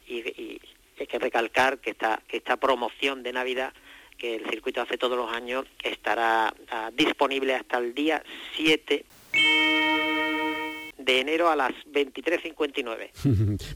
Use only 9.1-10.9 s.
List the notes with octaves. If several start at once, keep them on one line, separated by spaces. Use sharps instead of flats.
D#4 A#4 C#7 E7 G7